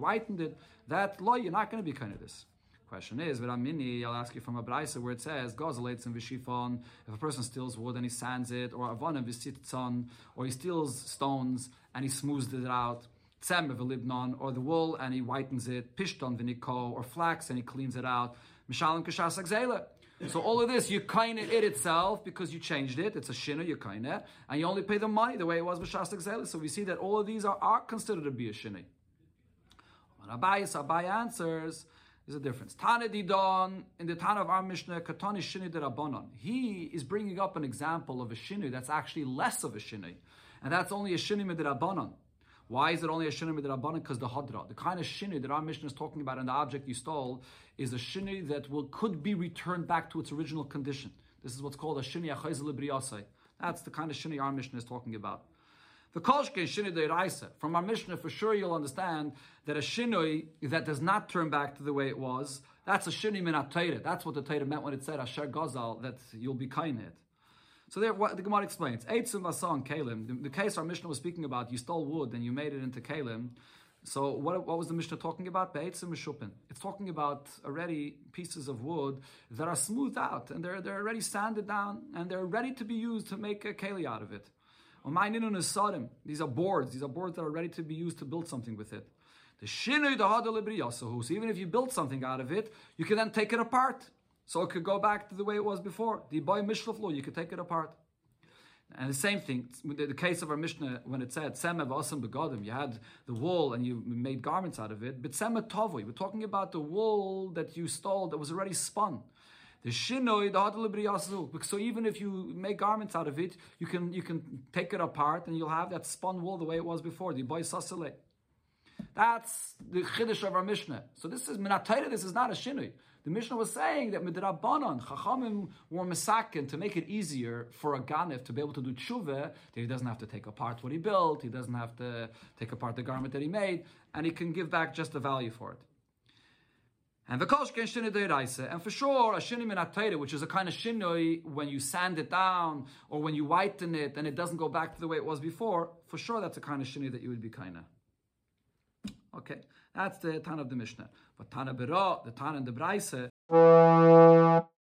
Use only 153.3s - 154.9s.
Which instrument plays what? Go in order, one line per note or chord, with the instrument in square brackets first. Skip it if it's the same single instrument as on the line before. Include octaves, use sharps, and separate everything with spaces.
[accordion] E3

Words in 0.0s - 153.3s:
whitened it, that law, you're not going to be kind of this. Question is, but mini, I'll ask you from a brisa where it says, Gozalates and Vishifon, if a person steals wood and he sands it, or Avon and or he steals stones and he smooths it out, Tzem Libnon, or the wool and he whitens it, Pishton Viniko, or flax and he cleans it out, Mishalim Kashas. So all of this, you kind of it itself because you changed it. It's a shina, you kind of, and you only pay the money the way it was b'shas exela. So we see that all of these are, are considered to be a shina. Abai, Abai answers, there's a difference. Tana Didon, in the Tana of our Mishnah, Katani Shini de Rabbanon. He is bringing up an example of a Shini that's actually less of a Shini. And that's only a Shini de Rabbanon. Why is it only a Shini de Rabbanon? Because the Hadra. The kind of Shini that our Mishnah is talking about and the object you stole is a Shini that will could be returned back to its original condition. This is what's called a Shini Achayzel That's the kind of Shini our Mishnah is talking about. From our Mishnah, for sure you'll understand that a shinui that does not turn back to the way it was, that's a shinui min That's what the Torah meant when it said asher gozal, that you'll be kainit. So there, what the Gemara explains, Eitzim vasan kalim. The, the case our Mishnah was speaking about, you stole wood and you made it into kalim. So what, what was the Mishnah talking about? Be'etzim mishupin. It's talking about already pieces of wood that are smoothed out and they're, they're already sanded down and they're ready to be used to make a keli out of it. These are boards. These are boards that are ready to be used to build something with it. The shinui the So even if you build something out of it, you can then take it apart. So it could go back to the way it was before. The boy mishlaflo, you could take it apart. And the same thing, the case of our Mishnah, when it said, Semev Asam Begodim, you had the wool and you made garments out of it, but Semet we're talking about the wool that you stole that was already spun. The shinoi, the hadal So even if you make garments out of it, you can you can take it apart and you'll have that spun wool the way it was before. The boy sasile. That's the chiddush of our Mishnah. So this is minatayra. This is not a shinui. The Mishnah was saying that midrabanan chachamim were misakin to make it easier for a ganif to be able to do tshuva. That he doesn't have to take apart what he built. He doesn't have to take apart the garment that he made, and he can give back just the value for it. And the v'koshken shinui deiraisa. And for sure, a shinui min which is a kind of shinui when you sand it down or when you whiten it and it doesn't go back to the way it was before, for sure that's a kind of shinui that you would be kind of. Okay, that's the Tan of the Mishnah. But Tana Bera, the Tan in the Braise,